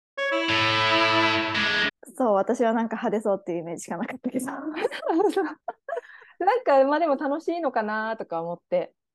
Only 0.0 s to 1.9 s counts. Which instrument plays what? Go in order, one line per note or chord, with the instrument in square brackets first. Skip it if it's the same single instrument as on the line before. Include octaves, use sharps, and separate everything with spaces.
[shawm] C#5
E4
[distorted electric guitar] A2
G#3 D4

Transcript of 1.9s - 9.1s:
そう、私はなんか派手そうっていうイメージしかなかったけど。なんか、まあでも楽しいのかなとか思って。